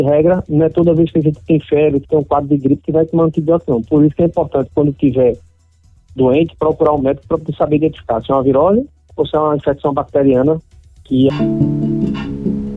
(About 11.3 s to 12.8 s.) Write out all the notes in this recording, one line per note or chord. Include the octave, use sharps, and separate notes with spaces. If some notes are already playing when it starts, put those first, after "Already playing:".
Already playing: D3
A3 E4
D3
A3 E4
C#2
C#3 G#3
C#2